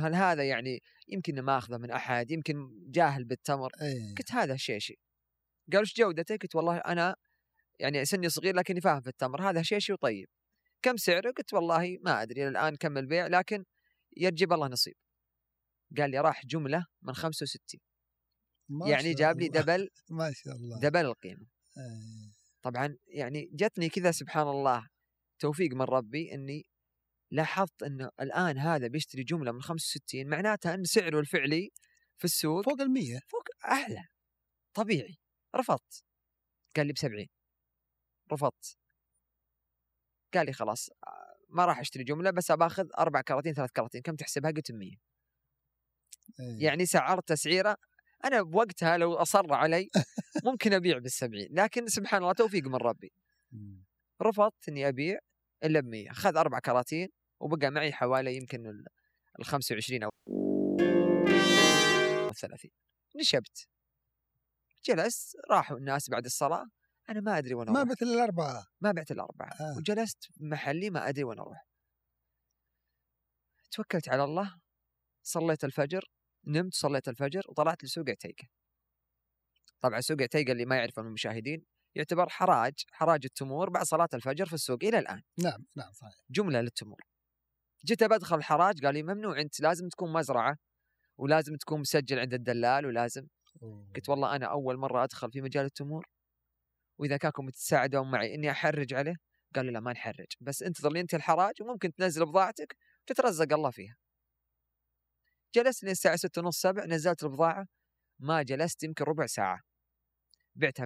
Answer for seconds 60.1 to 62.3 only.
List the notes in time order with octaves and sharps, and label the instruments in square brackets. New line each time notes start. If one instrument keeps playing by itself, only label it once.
[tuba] G1
[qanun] F3 C#5
[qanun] F3 G3 [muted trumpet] G4
[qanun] D#3 G#3 G#4
G#3 F#4